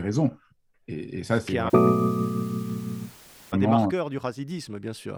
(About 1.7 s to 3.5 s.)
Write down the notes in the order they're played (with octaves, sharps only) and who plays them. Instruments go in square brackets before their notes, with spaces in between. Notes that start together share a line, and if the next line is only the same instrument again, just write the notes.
[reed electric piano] G#2 B2 F#3 A3 D6 D#6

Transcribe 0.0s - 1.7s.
raison. Et, ça, c'est vraiment...